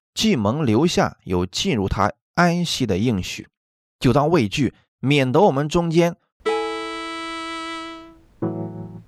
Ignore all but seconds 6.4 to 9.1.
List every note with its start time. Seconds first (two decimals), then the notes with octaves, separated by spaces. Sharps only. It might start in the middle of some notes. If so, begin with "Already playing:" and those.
6.46 E4 A4 G#5
8.42 A2 E3 F#3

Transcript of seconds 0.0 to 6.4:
既蒙留下有进入他安息的应许，就当畏惧，免得我们中间